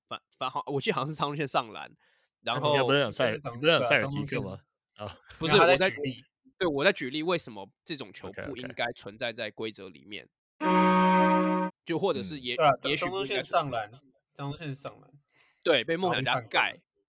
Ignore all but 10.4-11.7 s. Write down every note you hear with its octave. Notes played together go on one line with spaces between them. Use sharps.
F#3 D#4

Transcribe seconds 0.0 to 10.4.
反反好，我记得好像是张宗宪上篮，然后不是讲塞，不是讲塞尔提克吗？啊，不是，我在举例，对，我在举例，为什么这种球不应该存在在规则里面？